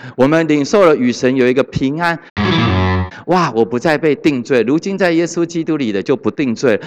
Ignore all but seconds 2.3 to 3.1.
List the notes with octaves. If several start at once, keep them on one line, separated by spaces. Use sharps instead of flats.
G#2
F#3
E3
A#2
F#2